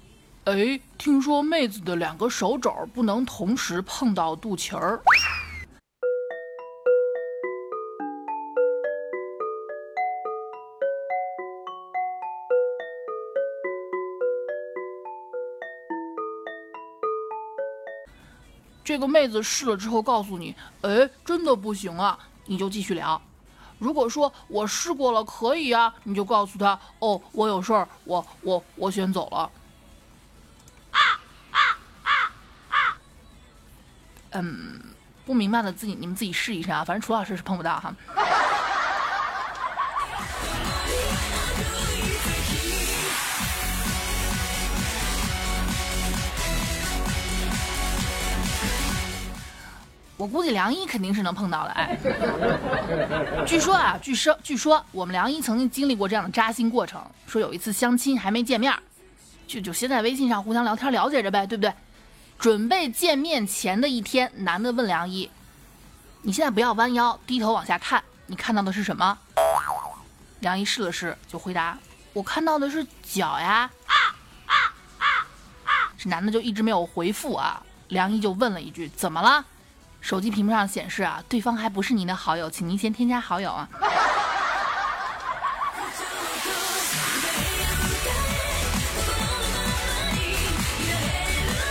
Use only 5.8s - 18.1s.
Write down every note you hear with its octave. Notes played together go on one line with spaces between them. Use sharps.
B4
E5
B5
B4
E5
F#4
A4
D4
A5
B4
D5
F#4
A4
D5
F#5
A4
B5
C#5
F#5
F#4
C#6
F#5
A5
B4
E5
A4
C#5
F#4
F#4
B4
D5
F#4
A5
B4
E5
E4
A4
E5
B5
A4
A5
C#5
E5